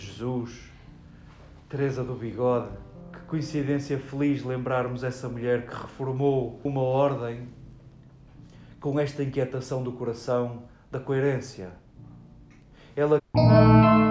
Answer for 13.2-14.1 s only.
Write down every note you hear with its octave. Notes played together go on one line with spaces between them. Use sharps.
A#1 D#3 D#4
A3
E5 C6 E6